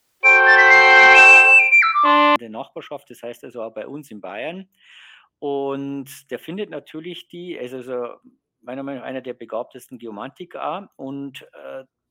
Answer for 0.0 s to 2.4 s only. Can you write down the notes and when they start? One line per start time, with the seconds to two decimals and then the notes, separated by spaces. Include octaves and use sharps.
0.24 F#4 A4 C5 G5 D7
0.47 A6
0.58 B6
0.69 C7
1.14 E7
1.59 D7
1.71 D7
1.82 E6
1.94 D6
2.05 D4 C6